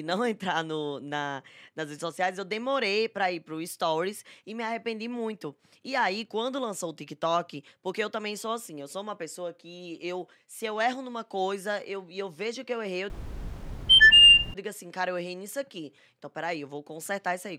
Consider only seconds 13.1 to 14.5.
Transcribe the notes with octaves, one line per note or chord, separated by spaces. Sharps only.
G7
A6
F7